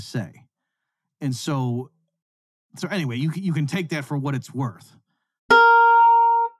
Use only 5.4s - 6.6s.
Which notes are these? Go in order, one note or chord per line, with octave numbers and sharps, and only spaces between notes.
A#4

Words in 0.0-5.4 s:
say. And so, so anyway, you can, you can take that for what it's worth.